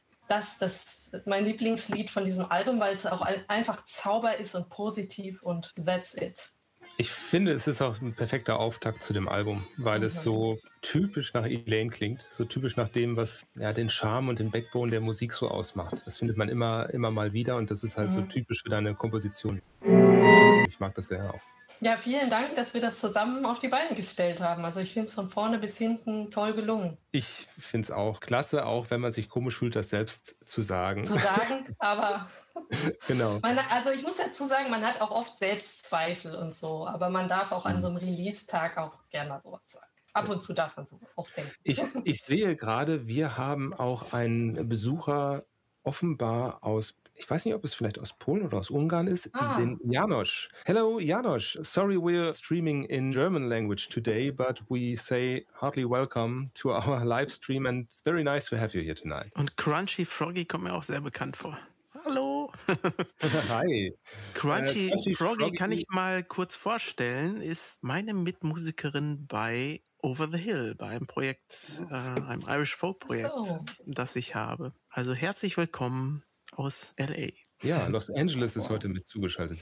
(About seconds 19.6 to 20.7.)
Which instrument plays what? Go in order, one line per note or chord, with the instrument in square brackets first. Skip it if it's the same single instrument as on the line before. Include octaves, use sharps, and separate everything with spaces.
[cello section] B2 F#3 [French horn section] A3 G4
[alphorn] G#3 [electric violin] A#5 B6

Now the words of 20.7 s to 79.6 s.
Ich mag das ja auch. Ja, vielen Dank, dass wir das zusammen auf die Beine gestellt haben. Also ich finde es von vorne bis hinten toll gelungen. Ich finde es auch klasse, auch wenn man sich komisch fühlt, das selbst zu sagen. Zu sagen, aber genau. Man, also ich muss dazu sagen, man hat auch oft Selbstzweifel und so, aber man darf auch an so einem Release-Tag auch gerne mal sowas sagen. Ab und zu darf man so auch denken. Ich, ich sehe gerade, wir haben auch einen Besucher offenbar aus ich weiß nicht, ob es vielleicht aus Polen oder aus Ungarn ist, ah. den Janosch. Hello, Janosch. Sorry, we're streaming in German language today, but we say heartily welcome to our live stream and it's very nice to have you here tonight. Und Crunchy Froggy kommt mir auch sehr bekannt vor. Hallo. Hi. Crunchy, äh, Crunchy Froggy, Froggy kann ich mal kurz vorstellen, ist meine Mitmusikerin bei Over the Hill, bei einem Projekt, äh, einem Irish Folk Projekt, so. das ich habe. Also herzlich willkommen aus LA. Ja, Los Angeles ist heute mit zugeschaltet.